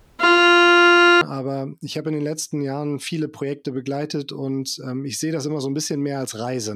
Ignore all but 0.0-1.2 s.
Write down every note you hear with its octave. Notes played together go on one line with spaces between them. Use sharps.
F4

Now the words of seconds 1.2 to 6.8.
Aber ich habe in den letzten Jahren viele Projekte begleitet und ähm, ich sehe das immer so ein bisschen mehr als Reise.